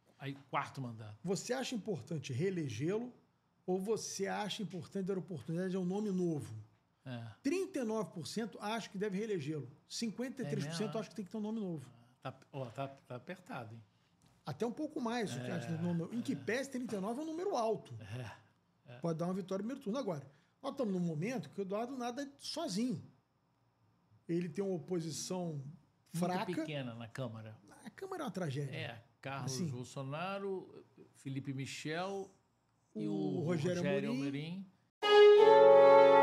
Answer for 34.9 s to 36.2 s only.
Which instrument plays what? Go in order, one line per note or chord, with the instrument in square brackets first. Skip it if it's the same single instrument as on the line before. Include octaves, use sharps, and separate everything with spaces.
[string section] G#4
[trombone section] C#3 F#3 C#4 [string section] A4
[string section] A4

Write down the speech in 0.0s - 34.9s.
Aí, quarto mandato. Você acha importante reelegê-lo ou você acha importante dar oportunidade a um nome novo? É. 39% acho que deve reelegê-lo. 53% É acho que tem que ter um nome novo. Tá, ó, tá, tá apertado, hein? Até um pouco mais. que acho nome- Em que pese 39 é um número alto. Pode dar uma vitória no primeiro turno. Agora, nós estamos num momento que o Eduardo nada sozinho. Ele tem uma oposição Muito fraca. pequena na Câmara. A Câmara é uma tragédia. É, Carlos Assim. Bolsonaro, Felipe Michel e O o, Rogério Rogério, Amorim. Amorim.